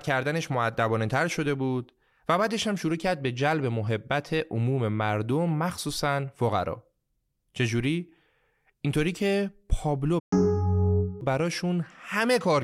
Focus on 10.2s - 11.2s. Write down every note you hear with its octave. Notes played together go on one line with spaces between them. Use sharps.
F#2 G#4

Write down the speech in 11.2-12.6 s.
براشون همه کار